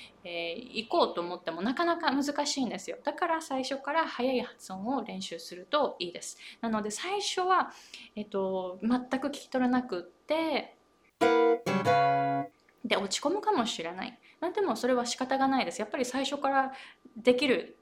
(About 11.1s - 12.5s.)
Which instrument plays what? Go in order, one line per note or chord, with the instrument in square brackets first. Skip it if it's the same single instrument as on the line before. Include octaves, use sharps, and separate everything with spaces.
[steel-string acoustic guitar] A#3 E4 A#4 B4 F5 F#5
C#3 F#3 G3 C#5
C#3 C#4 B4 F5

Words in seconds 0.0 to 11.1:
えー、行こうと思ってもなかなか難しいんですよ。だから最初から速い発音を練習するといいです。なので最初は、えっと全く聞き取れなくって